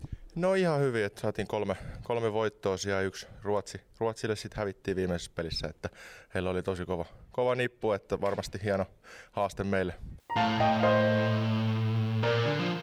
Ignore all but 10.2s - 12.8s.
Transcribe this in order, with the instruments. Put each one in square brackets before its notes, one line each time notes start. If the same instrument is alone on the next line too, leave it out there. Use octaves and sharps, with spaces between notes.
[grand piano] A#5
[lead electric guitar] A2 [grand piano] F5 A5
[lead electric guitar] A2 [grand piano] D#5 G5
[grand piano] F5
C5 D#5
[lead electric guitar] A#2 [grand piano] A#4 D5
[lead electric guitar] D3
F3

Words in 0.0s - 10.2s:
No ihan hyvin, että saatiin kolme, kolme voittoa ja yksi Ruotsi. Ruotsille sitten hävittiin viimeisessä pelissä, että heillä oli tosi kova, kova nippu, että varmasti hieno haaste meille